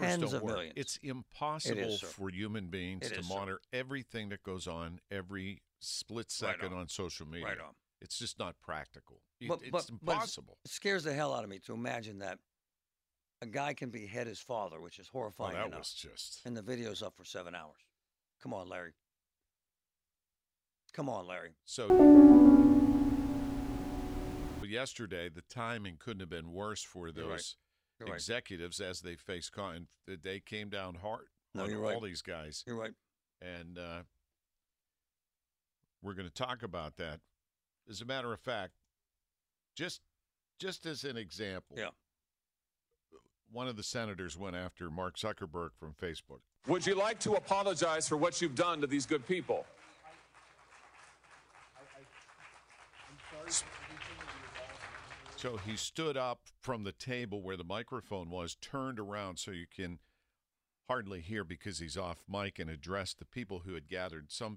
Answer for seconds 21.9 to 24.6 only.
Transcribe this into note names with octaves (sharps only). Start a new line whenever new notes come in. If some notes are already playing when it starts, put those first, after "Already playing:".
Already playing: F#4
D4
C#4
B3
C#4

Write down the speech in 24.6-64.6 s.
yesterday, the timing couldn't have been worse for right. those You're right. executives as they face con. They came down hard No, on you're all right. these guys, You're right. and uh, we're going to talk about that. As a matter of fact, just just as an example, Yeah. one of the senators went after Mark Zuckerberg from Facebook. Would you like to apologize for what you've done to these good people? So he stood up from the table where the microphone was, turned around so you can hardly hear because he's off mic, and addressed the people who had gathered. Some